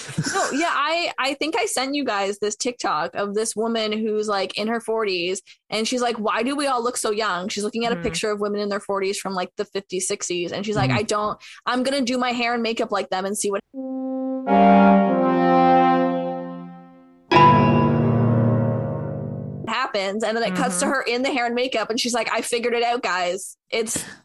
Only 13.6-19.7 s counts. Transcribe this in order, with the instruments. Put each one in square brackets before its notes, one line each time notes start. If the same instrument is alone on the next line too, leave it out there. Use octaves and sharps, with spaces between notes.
[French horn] C4
[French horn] G3 [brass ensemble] C#4 A#4 F5
[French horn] F3 [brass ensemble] C4
[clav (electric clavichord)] G1 E4 G#5 [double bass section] D#2 A#2 [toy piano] F4 E5 B5